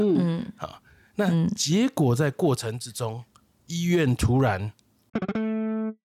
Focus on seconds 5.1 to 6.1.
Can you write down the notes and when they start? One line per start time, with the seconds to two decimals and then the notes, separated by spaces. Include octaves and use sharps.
5.15 A3
5.22 F#3
5.28 G3
5.35 A3